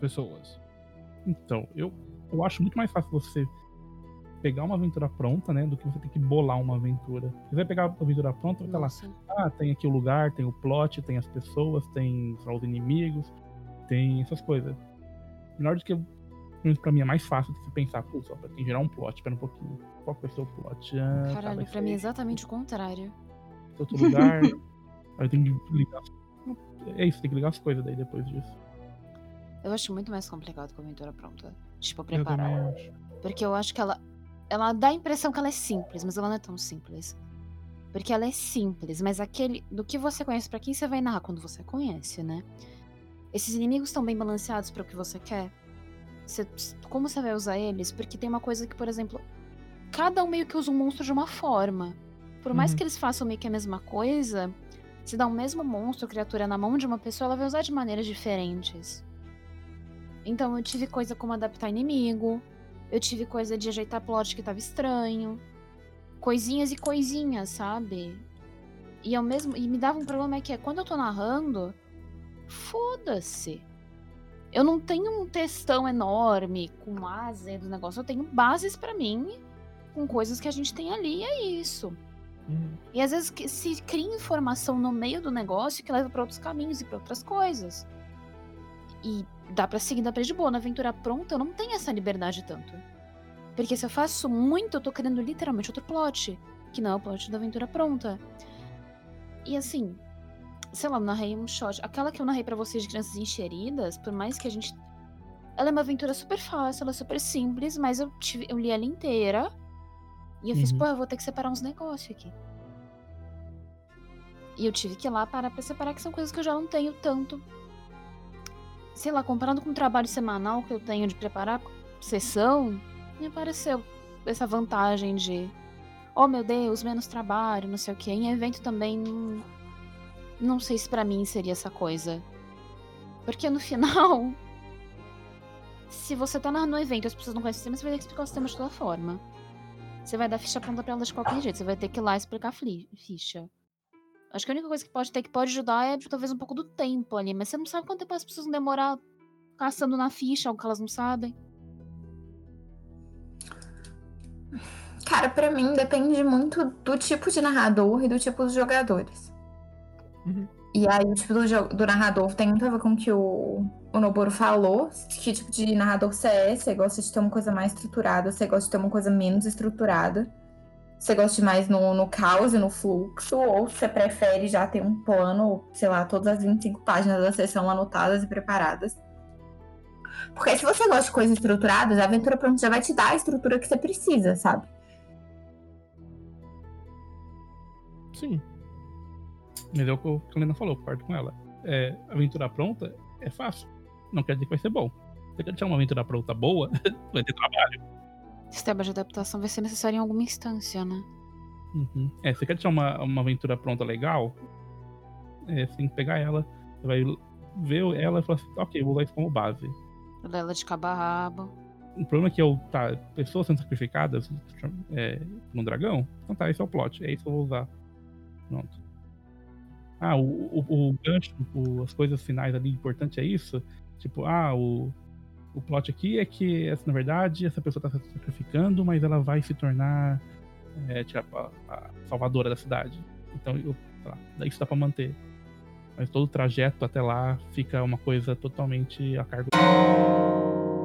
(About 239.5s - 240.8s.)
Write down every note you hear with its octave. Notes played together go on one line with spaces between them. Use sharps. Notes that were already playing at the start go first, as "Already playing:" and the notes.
F#2 D#3 F3 F4 F#5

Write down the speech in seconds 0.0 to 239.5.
pessoas. Então, eu, eu acho muito mais fácil você pegar uma aventura pronta, né? Do que você ter que bolar uma aventura. Você vai pegar a aventura pronta, vai estar lá. Ah, tem aqui o lugar, tem o plot, tem as pessoas, tem lá, os inimigos, tem essas coisas. Melhor do que. Pra mim é mais fácil de você pensar, putz, ó, tem que gerar um plot, espera um pouquinho. Qual vai ser o plot? Ah, tá, Caralho, vai pra mim é exatamente o contrário. outro lugar. aí tenho que ligar. É isso, tem que ligar as coisas daí depois disso. Eu acho muito mais complicado com a aventura pronta. Tipo, preparar. Porque eu acho que ela. Ela dá a impressão que ela é simples, mas ela não é tão simples. Porque ela é simples, mas aquele. Do que você conhece pra quem você vai narrar quando você conhece, né? Esses inimigos estão bem balanceados para o que você quer? Você- como você vai usar eles? Porque tem uma coisa que, por exemplo, cada um meio que usa um monstro de uma forma. Por mais Uhum. que eles façam meio que a mesma coisa, se dá o mesmo monstro, criatura na mão de uma pessoa, ela vai usar de maneiras diferentes. Então eu tive coisa como adaptar inimigo, eu tive coisa de ajeitar plot que tava estranho, coisinhas e coisinhas, sabe? E ao mesmo e me dava um problema é que é quando eu tô narrando, foda-se. Eu não tenho um textão enorme com asa do negócio, eu tenho bases pra mim com coisas que a gente tem ali, e é isso. Uhum. E às vezes que- se cria informação no meio do negócio que leva pra outros caminhos e pra outras coisas. E dá pra seguir, dá pra ir de boa. Na aventura pronta, eu não tenho essa liberdade tanto. Porque se eu faço muito, eu tô criando literalmente outro plot. Que não é o plot da aventura pronta. E assim, sei lá, eu narrei um shot. Aquela que eu narrei pra vocês de crianças encheridas, por mais que a gente. Ela é uma aventura super fácil, ela é super simples, mas eu, tive, eu li ela inteira. E eu fiz, Uhum. pô, eu vou ter que separar uns negócios aqui. E eu tive que ir lá parar pra separar, que são coisas que eu já não tenho tanto. Sei lá, comparando com o trabalho semanal que eu tenho de preparar sessão, me apareceu essa vantagem de. Oh meu Deus, menos trabalho, não sei o que. Em evento também. Não, não sei se pra mim seria essa coisa. Porque no final. Se você tá um evento e as pessoas não conhecem o sistema, você vai ter que explicar o sistema de toda forma. Você vai dar ficha pronta pra elas de qualquer jeito. Você vai ter que ir lá explicar a ficha. Acho que a única coisa que pode ter que pode ajudar é talvez um pouco do tempo ali. Mas você não sabe quanto tempo as pessoas vão demorar caçando na ficha, algo que elas não sabem. Cara, pra mim depende muito do tipo de narrador e do tipo dos jogadores. Uhum. E aí o tipo do, do narrador tem muito a ver com o que o, o Noboro falou. Que tipo de narrador você é? Você gosta de ter uma coisa mais estruturada, você gosta de ter uma coisa menos estruturada. Você gosta mais no, no caos e no fluxo, ou você prefere já ter um plano, sei lá, todas as 25 páginas da sessão anotadas e preparadas. Porque se você gosta de coisas estruturadas, a aventura pronta já vai te dar a estrutura que você precisa, sabe? Sim. Mas é o que a Helena falou, concordo com ela. É, aventura pronta é fácil. Não quer dizer que vai ser bom. Você quer deixar uma aventura pronta boa, vai ter trabalho. Sistema de adaptação vai ser necessário em alguma instância, né? Uhum. É, você quer deixar uma, uma aventura pronta legal, é, você tem que pegar ela, você vai ver ela e falar assim, ok, vou usar isso como base. Ela de cabo a rabo. O problema é que eu, tá, pessoas sendo sacrificadas é, num dragão, então tá, esse é o plot, é isso que eu vou usar. Pronto. Ah, o, o, o gancho, o- as coisas finais ali, importante é isso. Tipo, ah, o, o plot aqui é que, essa, na verdade, essa pessoa tá se sacrificando, mas ela vai se tornar é, tipo, a, a salvadora da cidade. Então, eu, tá, isso dá pra manter. Mas todo o trajeto até lá fica uma coisa totalmente a cargo